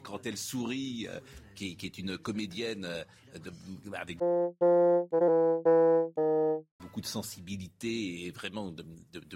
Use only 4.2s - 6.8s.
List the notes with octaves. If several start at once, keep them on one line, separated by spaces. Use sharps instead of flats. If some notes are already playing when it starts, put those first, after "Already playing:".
Already playing: F3
F3
E3
F3
E3
E3
D#3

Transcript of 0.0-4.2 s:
quand elle sourit, euh, qui, qui, est une comédienne avec